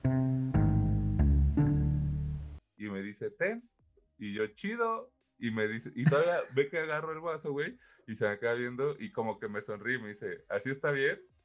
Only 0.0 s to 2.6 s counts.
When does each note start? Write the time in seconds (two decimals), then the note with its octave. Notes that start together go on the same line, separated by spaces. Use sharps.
0.05 C3
0.54 A1 G#2 D#3
1.19 C#2
1.57 D1 C2 D3 D4